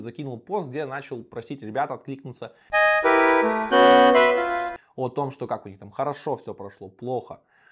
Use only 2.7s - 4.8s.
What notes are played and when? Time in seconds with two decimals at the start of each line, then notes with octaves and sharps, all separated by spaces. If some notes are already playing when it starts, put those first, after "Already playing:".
2.73 D#5 G#5
3.04 E4 G4 A#4 B4
3.43 A3
3.71 B3 C#4 F#4 F#6 G6
4.14 B4 E5 C6 F#6
4.36 F4